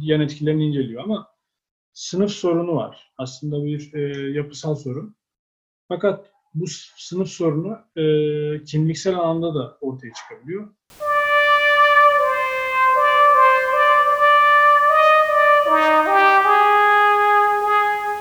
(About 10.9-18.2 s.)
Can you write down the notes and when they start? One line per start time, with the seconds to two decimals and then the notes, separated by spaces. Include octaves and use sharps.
11.02 D5
12.18 C5
12.96 D5
13.34 C5
13.73 D5
14.12 D5
14.89 D#5
15.28 D5
15.68 D#4
16.06 G4
16.45 G#4
17.62 G#4